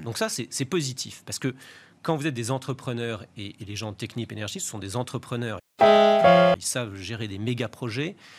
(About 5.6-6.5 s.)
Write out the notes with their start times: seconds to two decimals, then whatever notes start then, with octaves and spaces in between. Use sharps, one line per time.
5.81 G#3 E5 G5
6.24 F3 C#5 F5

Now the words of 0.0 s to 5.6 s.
Donc ça, c'est positif parce que quand vous êtes des entrepreneurs et, les gens de Technip Énergie, ce sont des entrepreneurs,